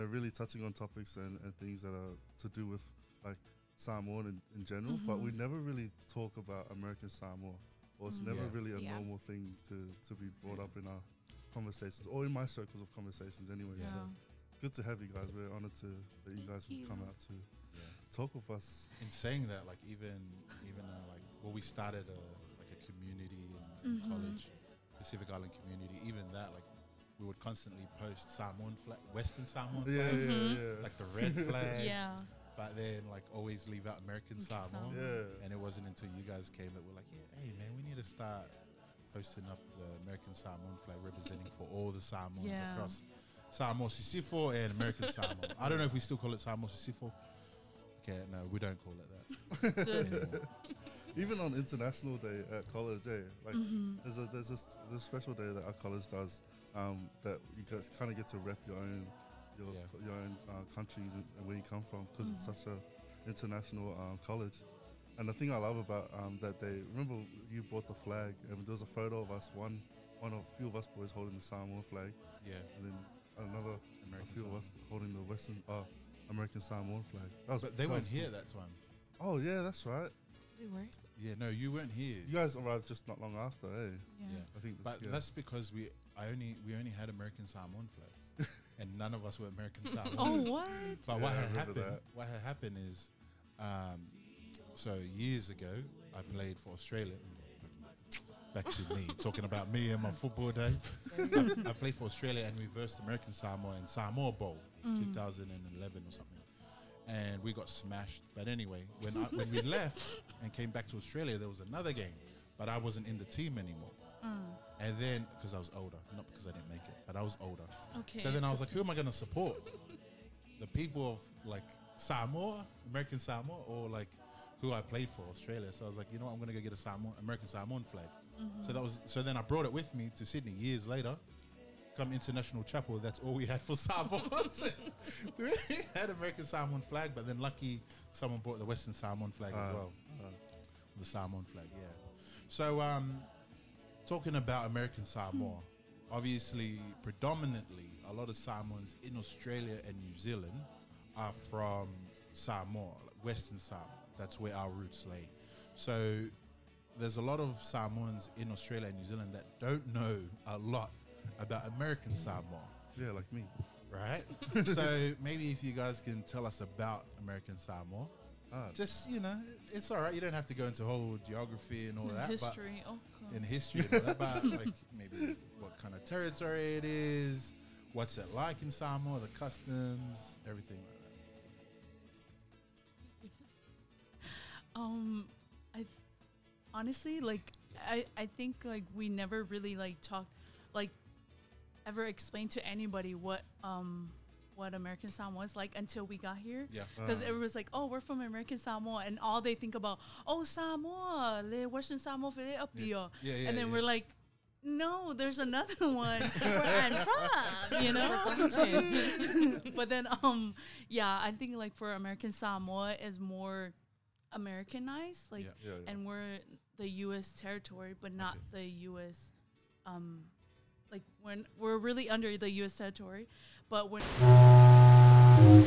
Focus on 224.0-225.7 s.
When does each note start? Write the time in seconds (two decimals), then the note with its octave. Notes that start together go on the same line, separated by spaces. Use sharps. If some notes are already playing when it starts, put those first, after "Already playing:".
224.18 B2
225.37 G#2